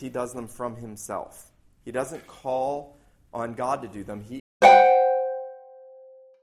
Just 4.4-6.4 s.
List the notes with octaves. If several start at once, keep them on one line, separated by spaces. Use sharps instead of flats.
C5 F#5 G5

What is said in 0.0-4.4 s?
he does them from himself. He doesn't call on God to do them, he